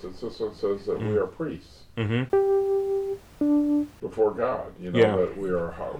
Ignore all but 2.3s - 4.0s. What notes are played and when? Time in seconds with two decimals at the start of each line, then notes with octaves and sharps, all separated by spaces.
2.33 G4
3.41 D4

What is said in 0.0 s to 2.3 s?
It just it says that we are priests Mhm.